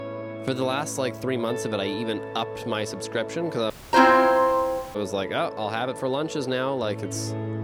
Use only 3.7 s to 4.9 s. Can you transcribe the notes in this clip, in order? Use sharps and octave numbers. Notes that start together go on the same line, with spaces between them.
C4 E4 F4 C5 A#5